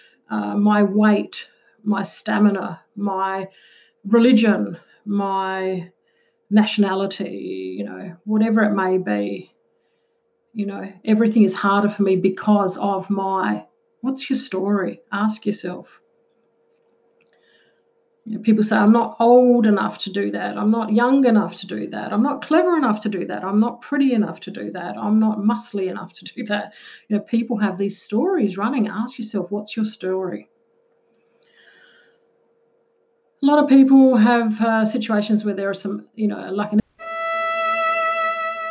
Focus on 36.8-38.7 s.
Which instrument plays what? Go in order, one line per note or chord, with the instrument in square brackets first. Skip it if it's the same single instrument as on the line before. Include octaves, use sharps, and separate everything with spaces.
[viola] E5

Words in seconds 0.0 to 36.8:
uh, my weight, my stamina, my religion, my nationality, you know, whatever it may be You know, everything is harder for me because of my. What's your story? Ask yourself. You know, people say, I'm not old enough to do that. I'm not young enough to do that. I'm not clever enough to do that. I'm not pretty enough to do that. I'm not muscly enough to do that. You know, people have these stories running. Ask yourself, what's your story? A lot of people have uh, situations where there are some, you know, like an